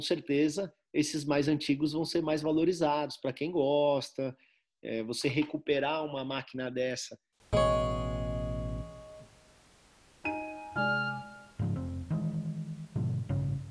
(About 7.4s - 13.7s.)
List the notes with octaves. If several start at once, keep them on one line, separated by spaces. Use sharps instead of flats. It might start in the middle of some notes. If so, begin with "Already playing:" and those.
A1 B2 G#3 C#5
D#4 G#5 D#7
C3 G#3 D5 G#5 F6
G#2 C#3 E3 F3
F1 C4
D#3 E3 G#3
G#2 B2 D3 F3
A1 G2 C#3 C#4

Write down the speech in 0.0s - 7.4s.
certeza esses mais antigos vão ser mais valorizados para quem gosta. É, você recuperar uma máquina dessa,